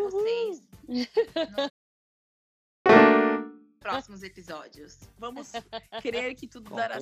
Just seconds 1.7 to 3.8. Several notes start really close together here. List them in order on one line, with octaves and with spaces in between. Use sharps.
F#4 A3 A#3 D4